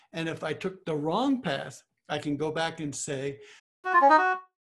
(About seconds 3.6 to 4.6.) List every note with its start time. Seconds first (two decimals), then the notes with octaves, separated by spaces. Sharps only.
3.85 F#4
3.93 F4
4.01 C#4
4.10 D#4
4.18 F#4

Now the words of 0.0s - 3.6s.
And if I took the wrong path, I can go back and say,